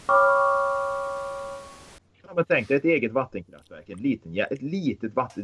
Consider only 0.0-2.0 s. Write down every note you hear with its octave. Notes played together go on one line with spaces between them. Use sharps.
C#5 G5 B5 C#6 D6 F6